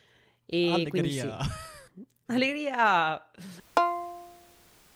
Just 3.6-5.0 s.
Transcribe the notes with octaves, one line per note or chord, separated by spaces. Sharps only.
F4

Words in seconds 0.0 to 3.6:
E Allegria. Sì. Allegria!